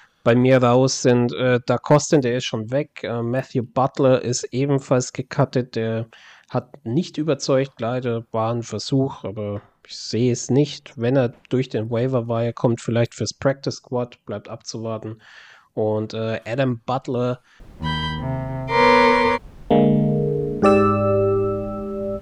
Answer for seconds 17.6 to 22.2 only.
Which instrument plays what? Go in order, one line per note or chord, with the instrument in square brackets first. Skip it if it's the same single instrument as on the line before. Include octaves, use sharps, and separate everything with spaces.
[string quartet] D#2 B5 G6
C3
B3 A#4 B4 C#5 C6 D6
[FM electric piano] D3 G#3 A#3
G#2 G4 D5 E6